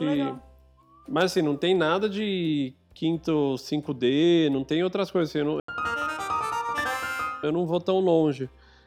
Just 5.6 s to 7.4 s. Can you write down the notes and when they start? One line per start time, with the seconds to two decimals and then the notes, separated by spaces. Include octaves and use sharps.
5.68 F6
5.78 D#6
5.85 A#3 F6
5.96 D4
6.02 D#6
6.08 D#4
6.19 G4 D6
6.30 A#4 D#6
6.41 A4 D6
6.52 A#4 D6
6.63 A#4
6.69 D6
6.74 D4
6.78 A6
6.85 C4 G6
7.03 F6
7.19 D#6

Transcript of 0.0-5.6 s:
Legal. Mas assim, não tem nada de quinto 5D, não tem outras coisas assim, eu não,